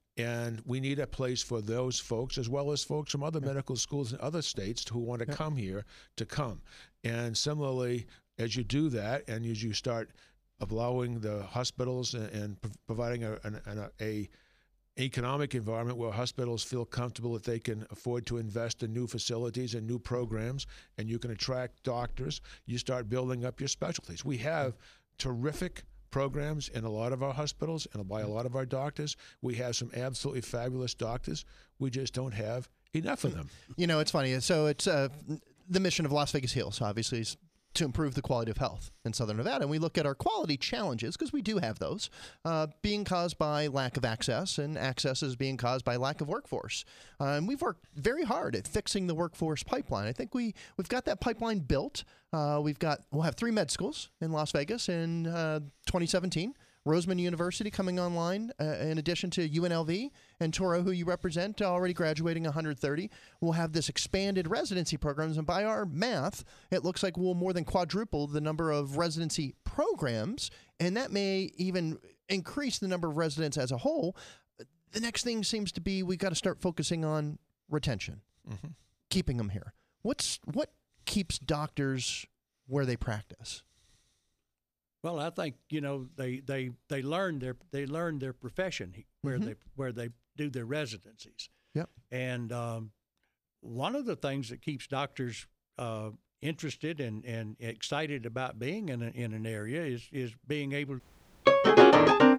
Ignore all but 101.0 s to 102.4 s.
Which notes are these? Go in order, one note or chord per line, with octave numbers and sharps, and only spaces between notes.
C#5
A3 F#4 G#4
A#3 C#4 D#4 F4 F#4 G#4
E2 A2 D#3 D4
G#4 G#5 A5
C4 D4 A#4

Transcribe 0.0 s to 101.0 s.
And we need a place for those folks, as well as folks from other yep. medical schools in other states who want to yep. come here to come. And similarly, as you do that, and as you start allowing the hospitals and, and providing a, a, a economic environment where hospitals feel comfortable that they can afford to invest in new facilities and new programs and you can attract doctors you start building up your specialties we have terrific programs in a lot of our hospitals and by a lot of our doctors. We have some absolutely fabulous doctors. We just don't have enough of them. You know, it's funny. So it's uh, the mission of Las Vegas Heals, obviously, is to improve the quality of health in Southern Nevada. And we look at our quality challenges, because we do have those, uh, being caused by lack of access, and access is being caused by lack of workforce. Uh, and we've worked very hard at fixing the workforce pipeline. I think we, we've got that pipeline built. Uh, we've got, we'll have three med schools in Las Vegas in uh, 2017. Roseman University coming online uh, in addition to UNLV and Touro, who you represent, already graduating 130. We'll have this expanded residency programs, and by our math, it looks like we'll more than quadruple the number of residency programs, and that may even increase the number of residents as a whole. The next thing seems to be we've got to start focusing on retention, mm-hmm. keeping them here. What's what keeps doctors where they practice? Well, I think you know they they they learn their they learn their profession where mm-hmm. they where they do their residencies. Yep. And um, one of the things that keeps doctors uh, interested and, and excited about being in, a, in an area is is being able